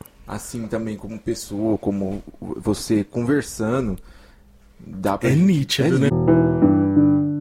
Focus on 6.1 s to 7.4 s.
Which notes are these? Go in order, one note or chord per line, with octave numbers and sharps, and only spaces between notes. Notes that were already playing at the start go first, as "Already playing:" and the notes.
Already playing: E1
E3
G2
D3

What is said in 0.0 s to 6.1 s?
assim também, como pessoa, como você conversando. Dá pra É nítido, é né?